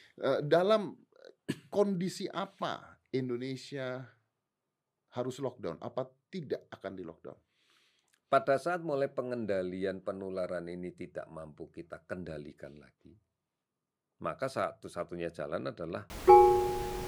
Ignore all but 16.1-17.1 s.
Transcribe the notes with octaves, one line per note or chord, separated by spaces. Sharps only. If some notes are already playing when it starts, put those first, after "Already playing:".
F#4 G4 A#4 G#5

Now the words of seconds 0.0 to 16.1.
eh, dalam kondisi apa Indonesia harus lockdown? Apa tidak akan di lockdown? Pada saat mulai pengendalian penularan ini tidak mampu kita kendalikan lagi, maka satu-satunya jalan adalah